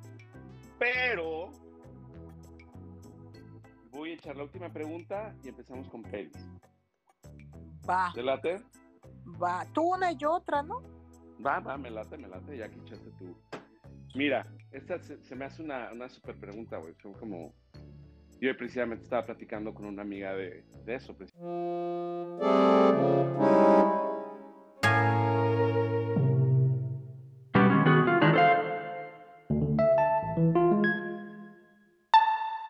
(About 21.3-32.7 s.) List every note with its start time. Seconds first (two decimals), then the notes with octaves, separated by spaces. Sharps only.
21.36 F3
22.40 G3 A3 C4 G#4 A4 D5
22.91 C#3 F3
23.37 G3 G#3 C#4 D#4 E4
24.83 A2 C#4 A#4 F5 G#5
26.16 C3
27.55 B2 G3 B3 C#4 G4
27.70 D#3 G#3 C#4
27.85 D#3 B3 F#4 G#4
28.07 F4
28.22 D#3 E3 G#3 D4 D#4
28.33 A4 C5 F5
29.50 D2
29.62 D3
29.79 E5
29.98 A5
30.23 A1
30.37 E3
30.55 F4
30.71 G#3
30.84 G#6
32.14 A5